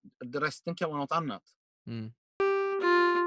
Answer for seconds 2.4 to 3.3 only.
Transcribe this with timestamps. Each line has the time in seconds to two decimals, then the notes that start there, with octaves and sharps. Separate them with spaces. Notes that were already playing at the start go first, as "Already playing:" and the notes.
Already playing: G4
2.80 F4